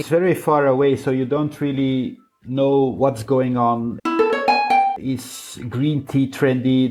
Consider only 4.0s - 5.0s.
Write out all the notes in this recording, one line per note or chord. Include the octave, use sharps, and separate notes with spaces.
E4
A4
C#5
G#5
G5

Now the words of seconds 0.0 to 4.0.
it's very far away so you don't really know what's going on.